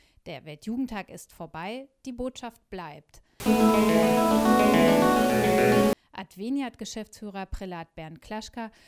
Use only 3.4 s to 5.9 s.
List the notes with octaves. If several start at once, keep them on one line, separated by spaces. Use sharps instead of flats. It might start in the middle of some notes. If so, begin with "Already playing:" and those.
A3 B3
E4
G#3
E3
B3
E4
A3 D4
B3 F#4
G#3 C#4
E3 B3
D4
F#4
A3 C#4
B2
G#3
F#3
B2 G#3
A3 C#4